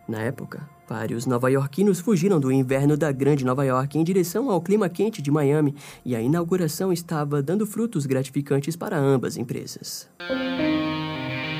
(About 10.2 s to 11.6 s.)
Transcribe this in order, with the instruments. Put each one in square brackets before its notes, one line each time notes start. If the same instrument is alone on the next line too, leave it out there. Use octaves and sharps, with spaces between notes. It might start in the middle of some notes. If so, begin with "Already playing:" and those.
Already playing: [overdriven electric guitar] F3
[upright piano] C4
[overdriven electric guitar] D#3 [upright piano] D#4
[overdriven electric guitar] C3
C3
D#3